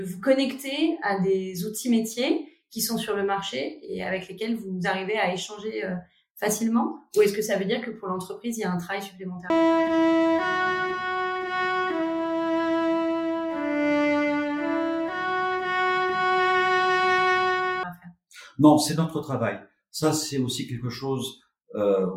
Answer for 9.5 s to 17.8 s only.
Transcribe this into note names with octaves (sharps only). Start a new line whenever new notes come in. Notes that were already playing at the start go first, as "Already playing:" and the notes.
Already playing: E4
E4
F#4
F#4
F#4
E4
D4
E4
F#4
F#4
F#4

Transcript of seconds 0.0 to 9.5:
vous connecter à des outils métiers qui sont sur le marché et avec lesquels vous arrivez à échanger euh, facilement Ou est-ce que ça veut dire que pour l'entreprise, il y a un travail supplémentaire